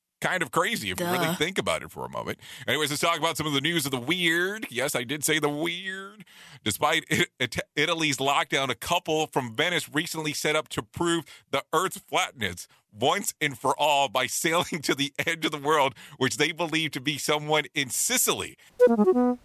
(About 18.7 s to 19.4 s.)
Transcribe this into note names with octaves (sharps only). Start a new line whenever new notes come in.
B4
A#3
G#3
F#4
B3